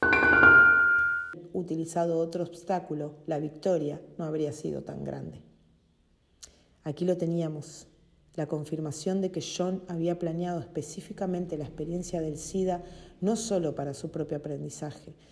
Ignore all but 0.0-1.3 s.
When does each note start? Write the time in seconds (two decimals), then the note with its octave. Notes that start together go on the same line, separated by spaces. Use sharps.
0.03 F#6
0.13 D7
0.23 F#6
0.33 F6
0.43 F6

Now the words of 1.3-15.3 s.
utilizado otro obstáculo, la victoria no habría sido tan grande. Aquí lo teníamos, la confirmación de que John había planeado específicamente la experiencia del SIDA no solo para su propio aprendizaje,